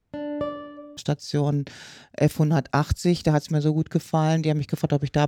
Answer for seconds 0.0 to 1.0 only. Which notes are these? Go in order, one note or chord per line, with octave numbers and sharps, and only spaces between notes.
D4
D5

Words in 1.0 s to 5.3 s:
Station F180, da hat es mir so gut gefallen, die haben mich gefragt, ob ich da